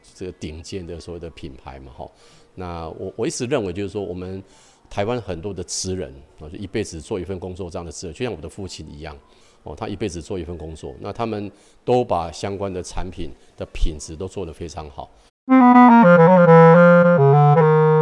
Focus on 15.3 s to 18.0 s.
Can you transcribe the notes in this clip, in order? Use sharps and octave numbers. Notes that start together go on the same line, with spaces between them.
C4
B3
B3
A#3
F3
E3
F#3
F3
E3
F3
F3
C#3
D3
E3
D#3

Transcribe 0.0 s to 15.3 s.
这个顶尖的所谓的品牌嘛，哈。那我我一直认为就是说，我们台湾很多的词人啊，就一辈子做一份工作这样的词人，就像我的父亲一样。哦，他一辈子做一份工作，那他们都把相关的产品的品质都做得非常好。